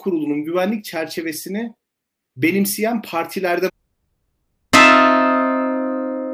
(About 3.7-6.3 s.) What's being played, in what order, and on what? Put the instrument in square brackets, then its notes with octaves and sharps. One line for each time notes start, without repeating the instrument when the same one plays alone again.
[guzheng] C4 D#4 F4 E5 A5